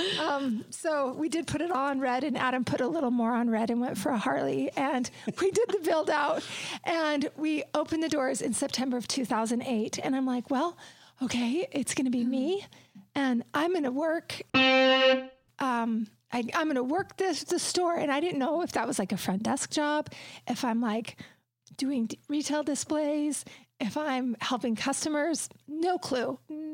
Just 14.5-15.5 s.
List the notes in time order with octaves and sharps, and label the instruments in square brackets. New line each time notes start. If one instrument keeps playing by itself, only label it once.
[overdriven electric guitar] C4